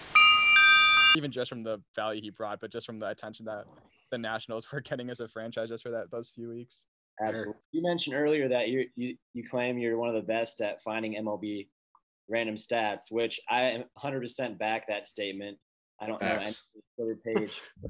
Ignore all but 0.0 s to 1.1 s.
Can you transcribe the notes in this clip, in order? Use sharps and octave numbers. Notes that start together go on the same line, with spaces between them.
D#6 D7
G6
D#6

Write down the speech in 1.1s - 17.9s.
even just from the value he brought, but just from the attention that the Nationals were getting as a franchise just for that those few weeks. Absolutely. You mentioned earlier that you you you claim you're one of the best at finding MLB random stats, which I am 100% back that statement. I don't know any Facts. Twitter page